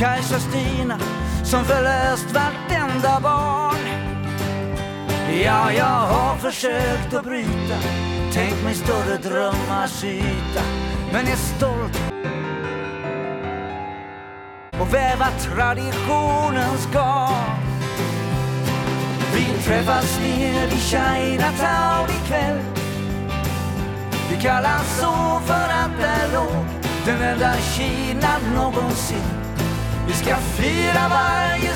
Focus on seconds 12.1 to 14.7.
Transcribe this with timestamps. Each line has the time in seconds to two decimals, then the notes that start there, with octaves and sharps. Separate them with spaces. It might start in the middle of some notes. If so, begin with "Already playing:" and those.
Already playing: G2 G4
12.24 D#3 G3 C4 C5
12.44 A#4
12.64 G2 B4
12.84 B4
13.04 D#3 G3 C4 E5
13.24 F5
13.43 G2 F#5
13.69 G#5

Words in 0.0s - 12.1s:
Kajsa Stina som förlöst vartenda barn. Ja, jag har försökt att bryta, tänk mig större drömmars yta. Men är stolt